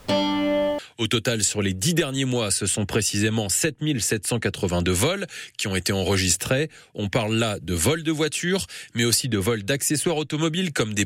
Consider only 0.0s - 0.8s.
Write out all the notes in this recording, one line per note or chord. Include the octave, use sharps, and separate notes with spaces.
G3 D4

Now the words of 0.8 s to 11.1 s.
Au total, sur les 10 derniers mois, ce sont précisément 7782 vols qui ont été enregistrés. On parle là de vols de voitures, mais aussi de vols d'accessoires automobiles comme des